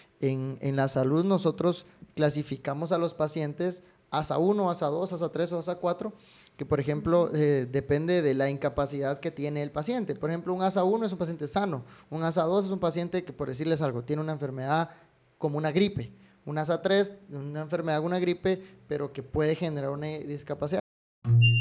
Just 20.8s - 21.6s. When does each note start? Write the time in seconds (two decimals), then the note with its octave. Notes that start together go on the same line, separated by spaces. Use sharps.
21.24 A#2 F4
21.42 F7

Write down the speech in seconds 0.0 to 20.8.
en, en la salud nosotros clasificamos a los pacientes ASA 1, ASA 2, ASA 3 o ASA 4, que por ejemplo eh, depende de la incapacidad que tiene el paciente. Por ejemplo, un ASA 1 es un paciente sano, un ASA 2 es un paciente que, por decirles algo, tiene una enfermedad como una gripe un ASA 3, una enfermedad, una gripe, pero que puede generar una discapacidad.